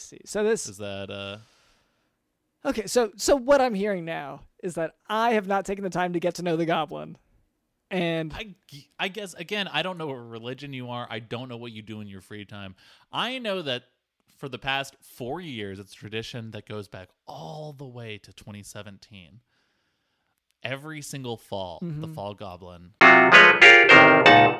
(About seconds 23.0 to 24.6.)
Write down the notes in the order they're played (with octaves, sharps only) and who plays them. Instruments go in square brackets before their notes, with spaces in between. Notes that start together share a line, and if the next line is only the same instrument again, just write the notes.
[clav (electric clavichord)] C3 F#3 F4 F#4
F3 G#3 A3 B4 C#5 D#5
F4 G4 G#4 A#4 C#5
A1 C3 D#3 A#4 C5
C#2 A#2 D#4 F#5 A5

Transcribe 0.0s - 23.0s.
see. So this Is that uh? okay. So so what I'm hearing now is that I have not taken the time to get to know the goblin, and I, I guess again, I don't know what religion you are. I don't know what you do in your free time. I know that for the past four years, it's a tradition that goes back all the way to 2017. every single fall, the Mm-hmm. fall goblin,